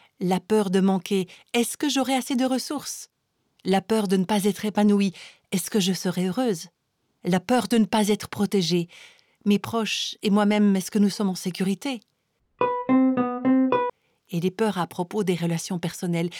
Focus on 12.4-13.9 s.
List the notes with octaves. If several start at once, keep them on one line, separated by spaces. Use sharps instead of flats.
B4
C4
B3
C4
B4